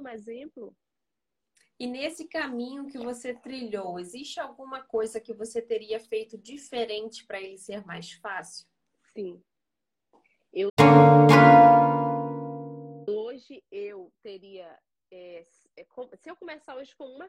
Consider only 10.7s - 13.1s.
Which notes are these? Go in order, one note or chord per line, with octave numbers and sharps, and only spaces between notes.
D3 A#3 C#4
A#3 C#4 F4 B4